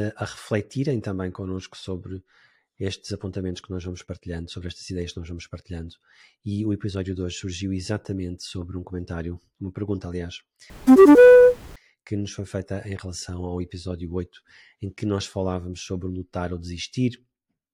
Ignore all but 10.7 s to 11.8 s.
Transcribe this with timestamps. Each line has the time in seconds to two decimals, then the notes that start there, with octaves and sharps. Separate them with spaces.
10.87 C4
10.97 G4
11.07 D4
11.16 B4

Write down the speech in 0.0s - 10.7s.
a, a refletirem também connosco sobre estes apontamentos que nós vamos partilhando, sobre estas ideias que nós vamos partilhando. E o episódio de hoje surgiu exatamente sobre um comentário, uma pergunta, aliás,